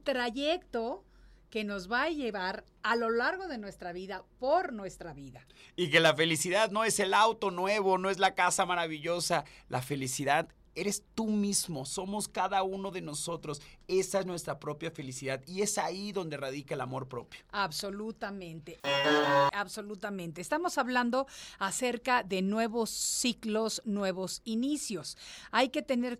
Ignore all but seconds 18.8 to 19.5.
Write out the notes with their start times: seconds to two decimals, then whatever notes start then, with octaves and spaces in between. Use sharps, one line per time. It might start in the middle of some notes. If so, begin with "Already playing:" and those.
18.84 C#3
19.04 D3
19.23 C#3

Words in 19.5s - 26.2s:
absolutamente. Estamos hablando acerca de nuevos ciclos, nuevos inicios. Hay que tener